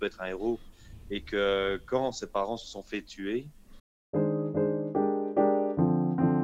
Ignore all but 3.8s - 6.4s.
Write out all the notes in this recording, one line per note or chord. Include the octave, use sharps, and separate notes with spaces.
D#3 G#3 D4 G#4 C5
D#3 G#3 D4 G#4 C5
G#3 D4 G4 A#4 D5
G#3 D4 G4 A#4 D5
D3 F3 C4
D3 F3 C4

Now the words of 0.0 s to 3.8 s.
peut être un héros. Et que quand ses parents se sont fait tuer,